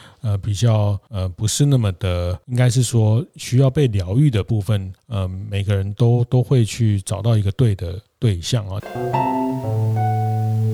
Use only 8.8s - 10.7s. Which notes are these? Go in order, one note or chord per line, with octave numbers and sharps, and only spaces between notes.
C5 F5
B2
C3 E5 A5 A#5
A2
F#5